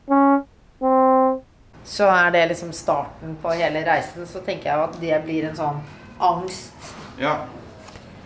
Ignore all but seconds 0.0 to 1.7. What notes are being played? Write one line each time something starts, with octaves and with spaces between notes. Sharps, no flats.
C#4
C4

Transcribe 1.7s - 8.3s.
så er det liksom starten på hele reisen. Så tenker jeg at det blir en sånn angst Ja.